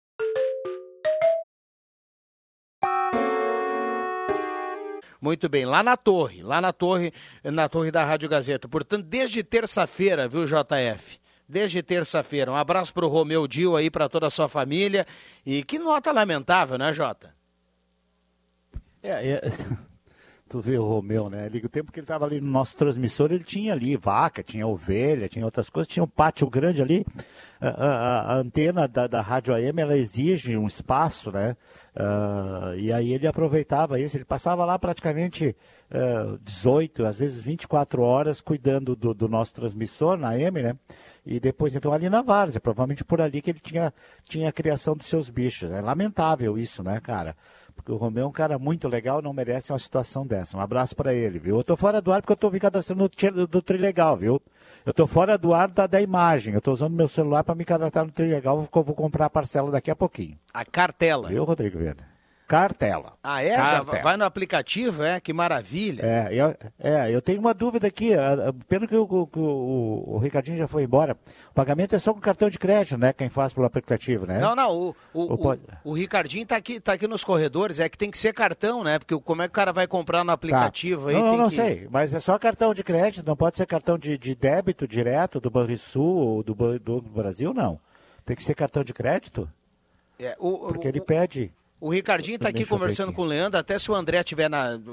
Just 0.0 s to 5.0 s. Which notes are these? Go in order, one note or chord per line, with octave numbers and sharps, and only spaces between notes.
A4
C5
F#4
D#5
E5
F#4 G5 D#6 E6
A#3 C4 C#4 A4
D#4 G4 G#4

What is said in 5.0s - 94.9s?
Muito bem, lá na torre, lá na torre, na torre da Rádio Gazeta. Portanto, desde terça-feira, viu, JF? Desde terça-feira. Um abraço para o Romeu Dil aí, para toda a sua família. E que nota lamentável, né, Jota? É, é... tu vê o Romeu, né? O tempo que ele estava ali no nosso transmissor, ele tinha ali vaca, tinha ovelha, tinha outras coisas, tinha um pátio grande ali. A, a, a antena da, da rádio AM, ela exige um espaço, né? Uh, e aí ele aproveitava isso, ele passava lá praticamente uh, 18, às vezes 24 horas cuidando do, do nosso transmissor na AM, né? E depois, então, ali na Várzea, provavelmente por ali que ele tinha, tinha a criação dos seus bichos. É lamentável isso, né, cara? Porque o Romeu é um cara muito legal, não merece uma situação dessa. Um abraço para ele, viu? Eu tô fora do ar porque eu tô me cadastrando do, do Trilegal, viu? Eu tô fora do ar da, da imagem. Eu tô usando meu celular para me cadastrar no Trilegal, porque eu vou comprar a parcela daqui a pouquinho. A cartela. Viu, Rodrigo Vieira? Cartela. Ah, é? Cartela. Vai no aplicativo, é? Que maravilha. É, eu, é, eu tenho uma dúvida aqui. Pelo que o, o, o, Ricardinho já foi embora, o pagamento é só com cartão de crédito, né? Quem faz pelo aplicativo, né? Não, não. O, o, o, o Ricardinho tá aqui, tá aqui nos corredores. É que tem que ser cartão, né? Porque como é que o cara vai comprar no aplicativo tá. aí? Não, não, não que... sei. Mas é só cartão de crédito, não pode ser cartão de, de débito direto do Banrisul ou do, do Brasil, não. Tem que ser cartão de crédito? É, o, Porque ele pede. O Ricardinho está aqui conversando com o Leandro, até se o André estiver na.